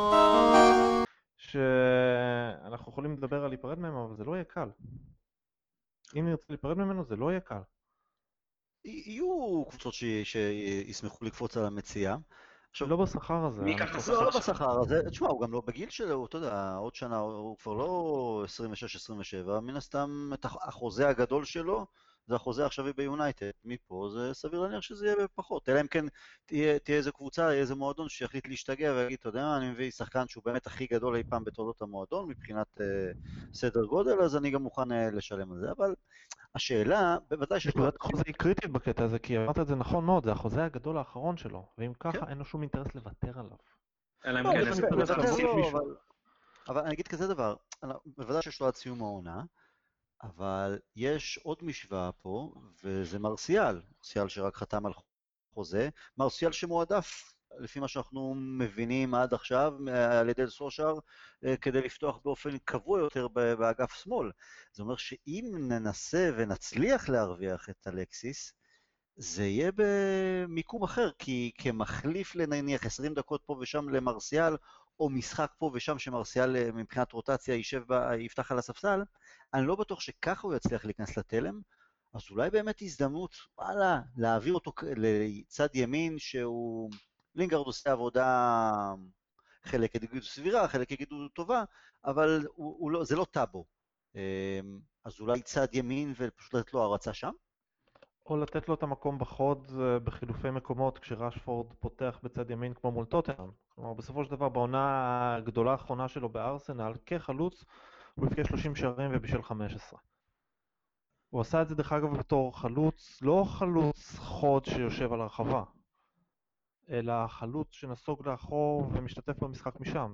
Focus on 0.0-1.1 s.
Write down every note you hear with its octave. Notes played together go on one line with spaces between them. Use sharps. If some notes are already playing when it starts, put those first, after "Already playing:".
Already playing: G#3
D#4 E5
A#3
F#4 G5
A#3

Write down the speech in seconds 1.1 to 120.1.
שאנחנו יכולים לדבר על להיפרד מהם, אבל זה לא יהיה קל. אם נרצה להיפרד ממנו זה לא יהיה קל. יהיו קבוצות ש- שישמחו לקפוץ על המציאה. עכשיו, לא בשכר הזה. מי ייקח אנחנו- את השכר? לא, לא בשכר הזה, תשמע, הוא גם לא בגיל שלו, אתה יודע, עוד שנה הוא כבר לא 26-27, מן הסתם את הח- החוזה הגדול שלו זה החוזה העכשווי ביונייטד, מפה זה סביר להניח שזה יהיה בפחות, אלא אם כן תהיה, תהיה איזה קבוצה, יהיה איזה מועדון שיחליט להשתגע ויגיד, אתה יודע מה, אני מביא שחקן שהוא באמת הכי גדול אי פעם בתולדות המועדון מבחינת אה, סדר גודל, אז אני גם מוכן אה, לשלם על זה, אבל השאלה, בוודאי שיש לו... נקודת החוזה היא קריטית בקטע הזה, כי אמרת את זה נכון מאוד, זה החוזה הגדול האחרון שלו, ואם ככה כן. אין לו שום אינטרס לוותר עליו. אלא אם לא, כן מישהו. אבל, אני אגיד כזה דבר, בוודאי שיש לו עד סיום העונה, אבל יש עוד משוואה פה, וזה מרסיאל, מרסיאל שרק חתם על חוזה, מרסיאל שמועדף, לפי מה שאנחנו מבינים עד עכשיו, אה, על ידי סושר, אה, כדי לפתוח באופן קבוע יותר באגף שמאל. זה אומר שאם ננסה ונצליח להרוויח את אלקסיס, זה יהיה במיקום אחר, כי כמחליף לנניח 20 דקות פה ושם למרסיאל, או משחק פה ושם שמרסיאל אה, מבחינת רוטציה יישב, בה, יפתח על הספסל, אני לא בטוח שככה הוא יצליח להיכנס לתלם, אז אולי באמת הזדמנות, וואלה, להעביר אותו לצד ימין שהוא, לינגרד עושה עבודה, חלק יגידו סבירה, חלק יגידו טובה, אבל הוא, הוא לא, זה לא טאבו. אה, אז אולי צד ימין ופשוט לתת לו הרצה שם? או לתת לו את המקום בחוד אה, בחילופי מקומות כשרשפורד פותח בצד ימין כמו מול טוטנאם. כלומר, בסופו של דבר בעונה הגדולה האחרונה שלו בארסנל, כחלוץ, הוא הבקיע 30 שערים ובישל 15. הוא עשה את זה דרך אגב בתור חלוץ, לא חלוץ חוד שיושב על הרחבה, אלא חלוץ שנסוג לאחור ומשתתף במשחק משם.